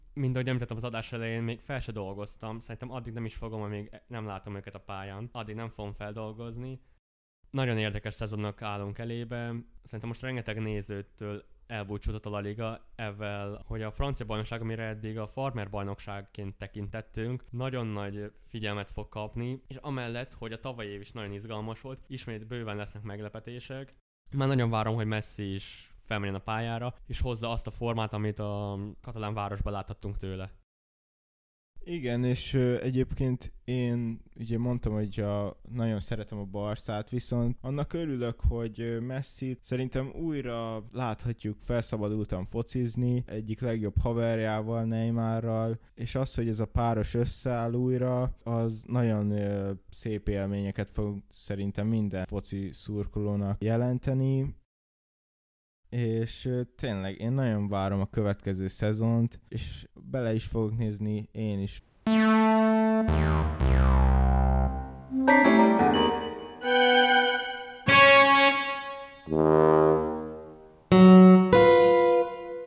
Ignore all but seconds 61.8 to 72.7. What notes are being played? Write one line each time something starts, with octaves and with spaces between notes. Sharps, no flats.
A3
D#2
C2
C4
D4 C#5 A5 A#5 G6 B6 C7
A3 C#4 E4 G4 C#5
G3 A#5
E2 D3 F#5
D#2 A#4 F#7
B3 G5 F#6 G6 C#7
C#4 C#5
D#2
F#3
F4 B4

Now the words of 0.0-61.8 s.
Mind ahogy említettem az adás elején, még fel se dolgoztam, szerintem addig nem is fogom, még nem látom őket a pályán, addig nem fogom feldolgozni. Nagyon érdekes szezonnak állunk elébe, szerintem most rengeteg nézőtől elbúcsúzott a Liga ezzel, hogy a francia bajnokság, amire eddig a farmer bajnokságként tekintettünk, nagyon nagy figyelmet fog kapni, és amellett, hogy a tavalyi év is nagyon izgalmas volt, ismét bőven lesznek meglepetések. Már nagyon várom, hogy Messi is felmenjen a pályára, és hozza azt a formát, amit a katalán városban láthattunk tőle. Igen, és ö, egyébként én ugye mondtam, hogy a, nagyon szeretem a Barszát, viszont annak örülök, hogy Messi szerintem újra láthatjuk felszabadultan focizni, egyik legjobb haverjával, Neymarral, és az, hogy ez a páros összeáll újra, az nagyon ö, szép élményeket fog szerintem minden foci szurkolónak jelenteni, és tényleg én nagyon várom a következő szezont, és bele is fogok nézni én is